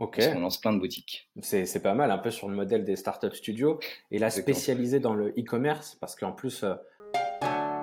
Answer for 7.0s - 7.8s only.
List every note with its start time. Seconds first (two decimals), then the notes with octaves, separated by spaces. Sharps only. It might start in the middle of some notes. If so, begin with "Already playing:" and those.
Already playing: G#3
7.14 F5 G5
7.41 D3 F#3 A3 G#5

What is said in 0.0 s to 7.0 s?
Ok. Parce qu'on lance plein de boutiques. C'est, pas mal, un peu sur le modèle des startup studios. Et là, spécialisé dans le e-commerce, parce qu'en plus, euh,